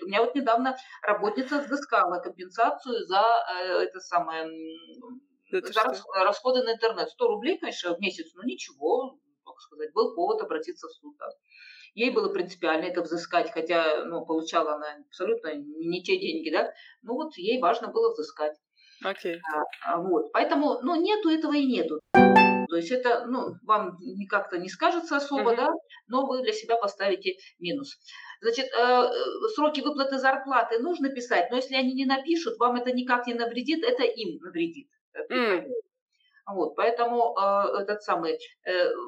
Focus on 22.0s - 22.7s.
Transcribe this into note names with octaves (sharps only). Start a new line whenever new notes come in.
G3 B3 F#4 G5
A5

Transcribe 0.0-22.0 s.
У меня вот недавно работница взыскала компенсацию за э, это самое это за что? расходы на интернет. 100 рублей, конечно, в месяц, но ничего, как сказать, был повод обратиться в суд. Да. Ей было принципиально это взыскать, хотя ну, получала она абсолютно не, не те деньги, да. Ну вот ей важно было взыскать. Okay. А, вот. Поэтому, ну, нету этого и нету.